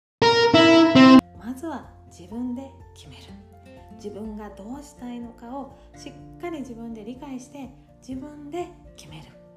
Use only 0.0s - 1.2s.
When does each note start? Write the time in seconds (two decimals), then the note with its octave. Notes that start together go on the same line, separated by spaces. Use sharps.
0.22 A#4
0.54 E4
0.96 C4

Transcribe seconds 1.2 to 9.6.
まずは自分で決める。自分がどうしたいのかをしっかり自分で理解して自分で決める。